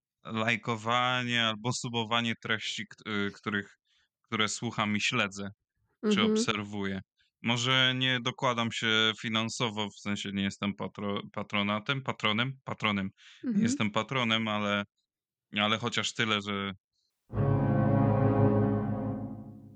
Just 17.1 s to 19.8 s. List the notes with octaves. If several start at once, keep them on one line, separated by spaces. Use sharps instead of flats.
A1 G#2 C#3 C4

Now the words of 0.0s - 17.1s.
lajkowanie albo subowanie treści, y, których, które słucham i śledzę, czy mhm. obserwuję. Może nie dokładam się finansowo, w sensie nie jestem patro, patronatem, patronem, patronem. Mhm. Nie jestem patronem, ale, ale chociaż tyle, że,